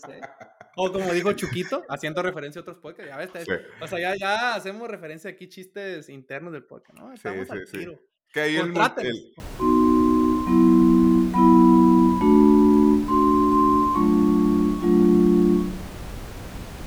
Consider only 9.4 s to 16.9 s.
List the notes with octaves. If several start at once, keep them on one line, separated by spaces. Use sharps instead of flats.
B3 D#4 F#4 C6
F#3 B3 E4
F#3 B3 E4 B5
A3 D4 F#4
A3 D4 F#4 C6
C6
F#3 A3 D4 F4 C#6
F#3 A3 D4 F4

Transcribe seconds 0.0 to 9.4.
sé. O como dijo Chuquito, haciendo referencia a otros podcasts. Ya ves, o sea, ya, ya hacemos referencia aquí chistes internos del podcast, ¿no? Estamos sí, sí, tiro. Que hay el,